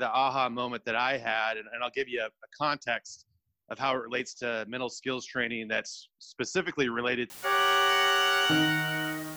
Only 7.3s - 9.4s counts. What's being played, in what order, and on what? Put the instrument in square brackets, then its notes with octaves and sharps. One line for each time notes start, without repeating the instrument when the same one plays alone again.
[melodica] G4 C#5 [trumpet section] A#4 F#5
[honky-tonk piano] D#3 [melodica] D#5